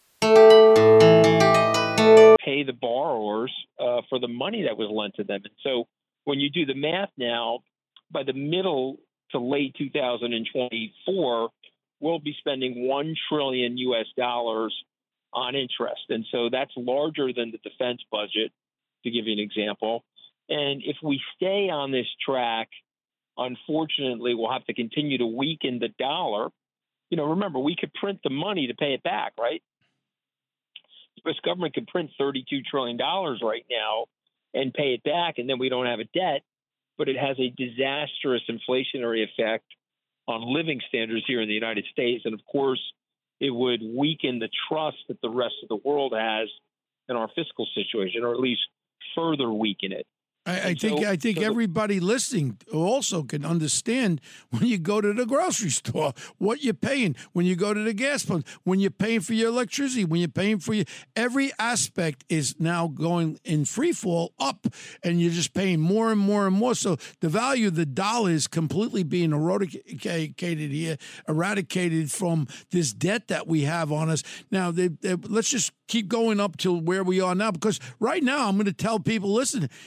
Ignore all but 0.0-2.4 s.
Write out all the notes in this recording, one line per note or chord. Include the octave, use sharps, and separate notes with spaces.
A3
G4
B5
A2
E3
E3
G4
D#5
B4
A3
D5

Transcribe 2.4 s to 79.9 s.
pay the borrowers uh, for the money that was lent to them. And so when you do the math now, by the middle to late 2024, we'll be spending 1 trillion US dollars on interest. And so that's larger than the defense budget, to give you an example. And if we stay on this track, unfortunately, we'll have to continue to weaken the dollar. You know, remember, we could print the money to pay it back, right? The U.S. government could print $32 trillion right now and pay it back, and then we don't have a debt, but it has a disastrous inflationary effect on living standards here in the United States. And of course, it would weaken the trust that the rest of the world has in our fiscal situation, or at least further weaken it. I, I think so- I think so the- everybody listening also can understand when you go to the grocery store what you're paying. When you go to the gas pump when you're paying for your electricity when you're paying for your every aspect is now going in free fall up and you're just paying more and more and more. So the value of the dollar is completely being eradicated here eradicated from this debt that we have on us. Now they, they, let's just keep going up to where we are now because right now I'm going to tell people listen